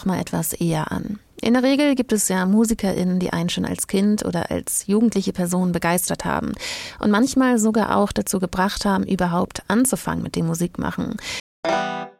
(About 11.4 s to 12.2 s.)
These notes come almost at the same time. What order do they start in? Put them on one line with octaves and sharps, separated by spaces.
E3 G3 B3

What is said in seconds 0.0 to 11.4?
mal etwas eher an. In der Regel gibt es ja MusikerInnen, die einen schon als Kind oder als jugendliche Person begeistert haben und manchmal sogar auch dazu gebracht haben, überhaupt anzufangen mit dem Musikmachen.